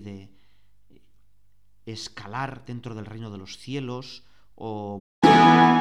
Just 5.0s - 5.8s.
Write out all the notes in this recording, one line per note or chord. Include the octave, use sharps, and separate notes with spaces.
E3 B3 E4 A4 G#5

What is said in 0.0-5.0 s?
de escalar dentro del reino de los cielos, o